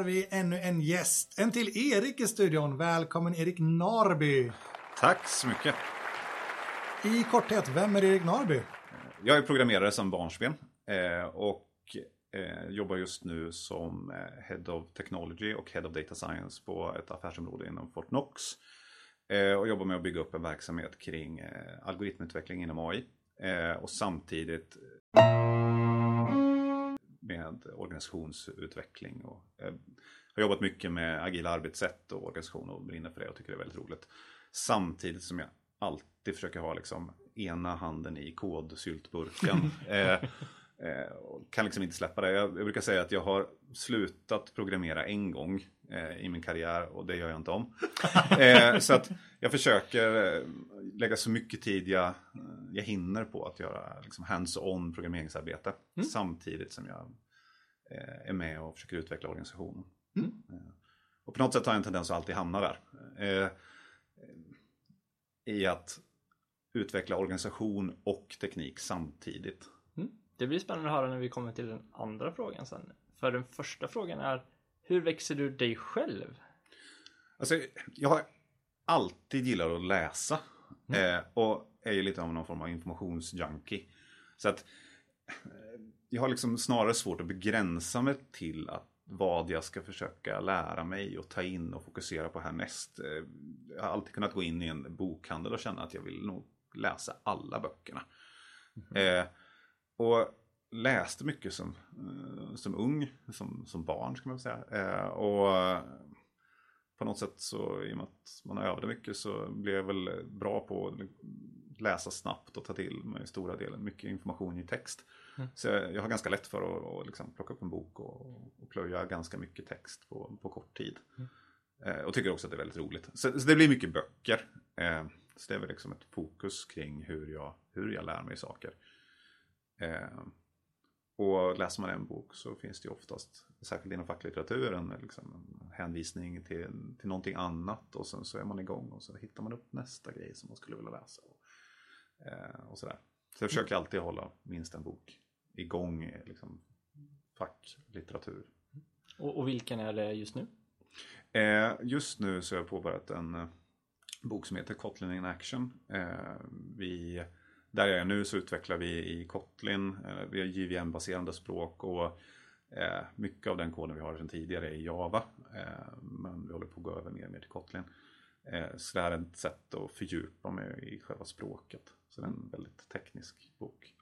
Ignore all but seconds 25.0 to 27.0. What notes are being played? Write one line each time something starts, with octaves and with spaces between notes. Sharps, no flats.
A#2 E5 A#5
C#4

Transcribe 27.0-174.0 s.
med organisationsutveckling. Och, har jobbat mycket med agila arbetssätt och organisation och brinner för det och tycker det är väldigt roligt. Samtidigt som jag alltid försöker ha liksom ena handen i kodsyltburken. eh, Eh, kan liksom inte släppa det. Jag, jag, brukar säga att jag har slutat programmera en gång eh, i min karriär och det gör jag inte om. eh, så att jag försöker eh, lägga så mycket tid jag, jag hinner på att göra liksom hands-on programmeringsarbete. Mm. Samtidigt som jag eh, är med och försöker utveckla organisationen. Mm. Eh, och på något sätt har jag en tendens att alltid hamna där. I att utveckla organisation och teknik samtidigt. Det blir spännande att höra när vi kommer till den andra frågan sen. För den första frågan är Hur växer du dig själv? Alltså, jag har alltid gillat att läsa. Mm. Eh, och är ju lite av någon form av informationsjunkie. Så att eh, jag har liksom snarare svårt att begränsa mig till att vad jag ska försöka lära mig och ta in och fokusera på härnäst. Eh, jag har alltid kunnat gå in i en bokhandel och känna att jag vill nog läsa alla böckerna. Mm. Eh, och läste mycket som, eh, som ung, som, som barn ska man säga. Eh, och på något sätt så i och med att man övade mycket så blev jag väl bra på att läsa snabbt och ta till mig stora delen, mycket information i text. Mm. Så jag, jag, har ganska lätt för att, att liksom plocka upp en bok och, och plöja ganska mycket text på, på kort tid. Mm. Eh, och tycker också att det är väldigt roligt. Så, så det blir mycket böcker. Eh, så det är väl liksom ett fokus kring hur jag, hur jag lär mig saker. Eh, och läser man en bok så finns det ju oftast, särskilt inom facklitteraturen, liksom en hänvisning till, till någonting annat och sen så är man igång och så hittar man upp nästa grej som man skulle vilja läsa. Och, eh, och sådär. Så jag försöker alltid hålla minst en bok igång, liksom, facklitteratur. Och, och vilken är det just nu? Eh, just nu så har jag påbörjat en eh, bok som heter Kotlin in Action. Eh, vi där jag är nu så utvecklar vi i Kotlin. Eh, vi har JVM-baserade språk och eh, mycket av den koden vi har sedan tidigare är i Java. Eh, men vi håller på att gå över mer och mer till Kotlin. Så det här är ett sätt att fördjupa mig i själva språket. Så det är en väldigt teknisk bok.